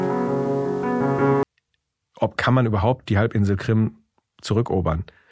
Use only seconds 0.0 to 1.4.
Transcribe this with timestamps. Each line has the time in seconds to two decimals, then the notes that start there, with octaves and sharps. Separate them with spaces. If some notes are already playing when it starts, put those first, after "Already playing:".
Already playing: C#3 F#3
0.10 B3
0.27 C#3
0.45 C#3
0.65 F#3
0.83 B3
1.00 C#3
1.18 C#3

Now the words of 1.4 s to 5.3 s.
ob kann man überhaupt die Halbinsel Krim zurückerobern?